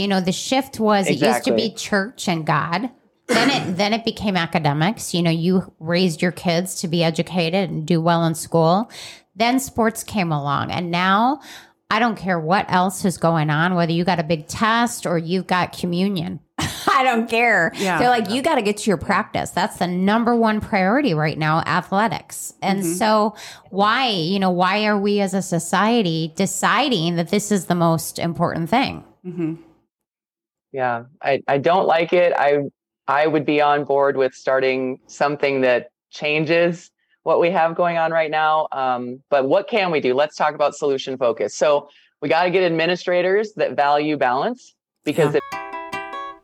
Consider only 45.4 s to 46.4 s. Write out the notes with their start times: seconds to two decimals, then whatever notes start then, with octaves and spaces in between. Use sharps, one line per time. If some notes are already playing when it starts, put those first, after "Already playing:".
Already playing: C#5
45.52 E4 G4
45.73 E4
45.92 E4 G4
46.13 C#5